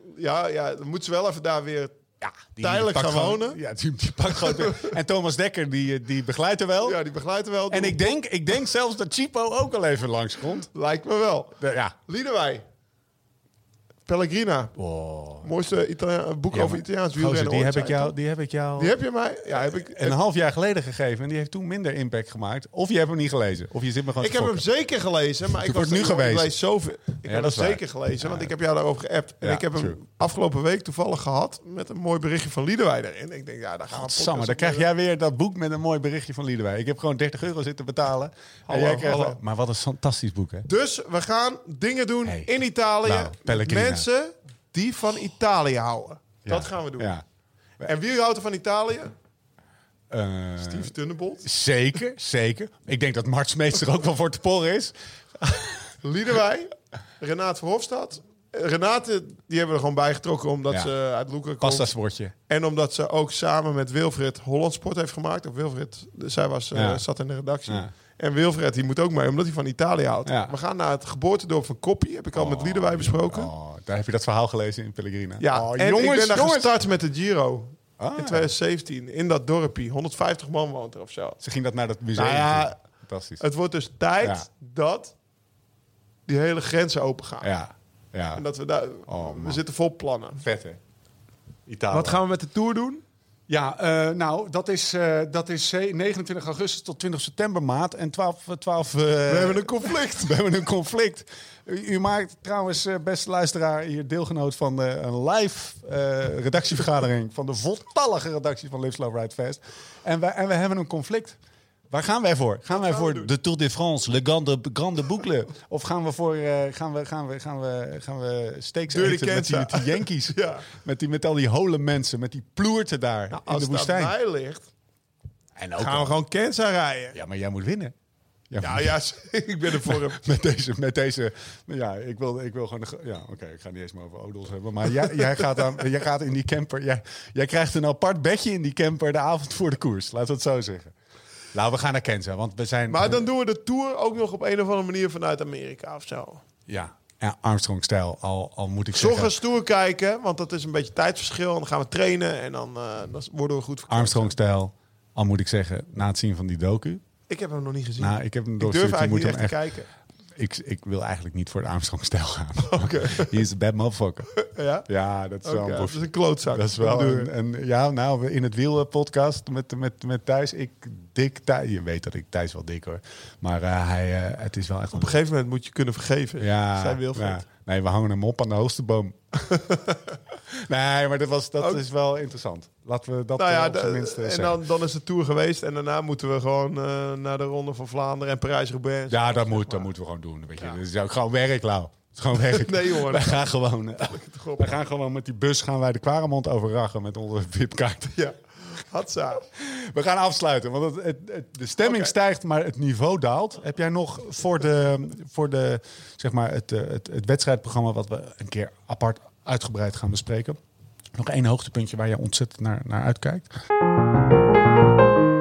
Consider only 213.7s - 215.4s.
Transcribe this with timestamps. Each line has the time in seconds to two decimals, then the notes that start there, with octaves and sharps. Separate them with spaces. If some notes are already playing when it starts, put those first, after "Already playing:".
Already playing: G#4
213.81 F3
213.97 A#2
214.14 C2
214.31 A#1 A#4
214.48 G#3
214.54 G#4
214.65 A#2
214.76 A#4
214.81 A#1
214.98 G#3 C5
215.16 D#3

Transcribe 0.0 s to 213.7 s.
Ja, ja, dan moeten ze wel even daar weer ja, die tijdelijk gaan wonen. Ja, die, die pakt gewoon. en Thomas Dekker, die, die begeleidt er wel. Ja, die begeleidt er wel. En ik denk, ik denk zelfs dat Chipo ook al even langskomt. Lijkt me wel. ja. Liederwij. Pellegrina. Oh. Mooiste Italia boek over Italiaans wielrennen. Die heb, ik jou, die heb ik jou... Die heb je mij... Ja, heb ik... Een half jaar geleden gegeven. En die heeft toen minder impact gemaakt. Of je hebt hem niet gelezen. Of je zit me gewoon Ik heb hem zeker gelezen. Maar ik was nu geweest. Ik lees zoveel. Ik heb hem zeker gelezen. Want ik heb jou daarover geappt. En ik heb hem afgelopen week toevallig gehad. Met een mooi berichtje van Liedewij erin. Ik denk, ja, daar gaan we Samen, dan krijg jij weer dat boek met een mooi berichtje van Liedewij. Ik heb gewoon 30 euro zitten betalen. Hallo, en jij krijgt... Maar wat een fantastisch boek, hè? Dus we gaan dingen doen in Italië. Nou, mensen die van Italië houden. Dat gaan we doen. Ja. En wie houdt er van Italië? Uh, Steve Tunnebolt. Zeker, zeker. Ik denk dat Martsmeester ook wel voor te porren is. Liederwij, Renaat Verhofstadt. Renate, die hebben we er gewoon bijgetrokken omdat ja. ze uit Loeken komt. Pasta sportje. En omdat ze ook samen met Wilfred Holland Sport heeft gemaakt. Of Wilfred, zij was, uh, zat in de redactie. Ja. En Wilfred, die moet ook mee, omdat hij van Italië houdt. We gaan naar het geboortedorp van Koppie. Heb ik al met met Liederwij besproken. Oh, daar heb je dat verhaal gelezen in Pellegrina. Ja, oh, en jongens, ik ben daar jongens. gestart met de Giro. Ah. In 2017, in dat dorpje. 150 man woont er of zo. Ze ging dat naar dat museum. Nou ja, Fantastisch. Het wordt dus tijd dat die hele grenzen open gaan. Ja. ja. En dat we daar... Oh, we zitten vol plannen. Vet, hè? Italië. Wat gaan we met de Tour doen? Ja, uh, nou, dat is, uh, dat is 29 augustus tot 20 september maand. En 12... 12 uh, we hebben een conflict. we hebben een conflict. U, u maakt trouwens, beste luisteraar, hier deelgenoot van een live redactievergadering... van de voltallige redactie van Live Slow Ride Fast. En, wij, en we hebben een conflict. Waar gaan wij voor? Gaan wij voor de Tour de France, Le Grande, Grande Boucle? Of gaan we voor uh, gaan we, gaan we, gaan we, gaan we steaks eten met die, met die Yankees? ja. met, die, met al die hole mensen, met die ploerten daar nou, in de woestijn. Als het mij ligt, en ook gaan we gewoon Kenza rijden. Ja, maar jij moet winnen. Ja, ja, ik ben er voor hem. met deze, met deze, ja, ik wil, ik wil gewoon, ja, oké, ik ga niet eens meer over Odels hebben, maar jij, jij, gaat dan, jij gaat in die camper, jij, jij krijgt een apart bedje in die camper de avond voor de koers, laten we het zo zeggen. Nou, we gaan naar Kenza, want we zijn... Maar dan doen we de Tour ook nog op een of andere manier vanuit Amerika of zo. Ja, ja Armstrong-stijl, al, al moet ik zeggen... Zorg Tour kijken, want dat is een beetje tijdsverschil. En dan gaan we trainen en dan, uh, dan worden we goed Armstrong-stijl, al moet ik zeggen, na het zien van die docu... Ik heb hem nog niet gezien. Nou, ik heb hem ik durf eigenlijk niet echt te kijken ik, ik wil eigenlijk niet voor de Armstrong-stijl gaan. Oké. Okay. is a bad motherfucker. ja? Ja, dat is wel een, dat is een klootzak. Dat is wel een, ja, nou, in het wiel podcast met, met, met Thijs. Ik dik Thijs. Je weet dat ik Thijs wel dik hoor. Maar uh, hij, uh, het is wel echt... Op een gegeven moment moet je kunnen vergeven. Ja. Zij wil ja. Nee, we hangen hem op aan de hoogste boom. nee, maar dat, was, dat is wel interessant. Laten we dat nou ja, tenminste En dan, dan is de Tour geweest. En daarna moeten we gewoon uh, naar de Ronde van Vlaanderen en Parijs-Roubaix. Ja, dat, moet, dat moeten we gewoon doen. Weet je. Ja. Dat is ook gewoon werk, Lau. Gewoon werk. nee, jongen. Wij gaan gewoon, wij gaan gewoon met die bus gaan wij de Kwaremond overrachen met onze VIP-kaart. Ja. Hatsa. We gaan afsluiten, want het, het, de stemming stijgt, maar het niveau daalt. Heb jij nog voor, de, voor de, zeg maar het, het, het wedstrijdprogramma, wat we een keer apart uitgebreid gaan bespreken, nog één hoogtepuntje waar je ontzettend naar, naar uitkijkt?